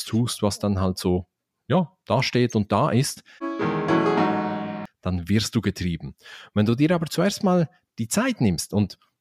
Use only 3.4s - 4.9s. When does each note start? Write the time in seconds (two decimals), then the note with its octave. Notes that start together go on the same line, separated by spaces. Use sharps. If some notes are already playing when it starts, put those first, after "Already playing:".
Already playing: C#4 E4
3.59 E2 D#3 G#3
3.88 E2 B2 F#3 A3 C#4 E4
4.06 G#4
4.17 A1 G#2 F#3 D#4 F#4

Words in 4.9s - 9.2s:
dann wirst du getrieben. Wenn du dir aber zuerst mal die Zeit nimmst und